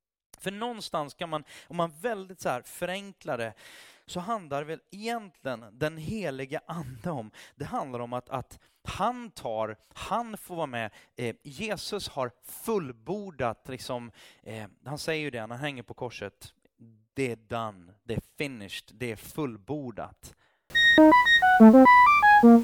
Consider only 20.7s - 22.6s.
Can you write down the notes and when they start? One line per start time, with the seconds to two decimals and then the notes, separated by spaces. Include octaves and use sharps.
20.75 A#6
20.98 D#4
21.12 B5
21.26 A#6
21.42 F#5
21.60 A3
21.73 C4
21.85 B5
22.06 D6
22.23 G#5
22.43 A#3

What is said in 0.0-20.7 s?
För någonstans kan man, om man väldigt så här förenklar det, så handlar väl egentligen den heliga ande om, det handlar om att, att han tar, han får vara med, eh, Jesus har fullbordat, liksom, eh, han säger ju det när han hänger på korset, det är done, det är finished, det är fullbordat.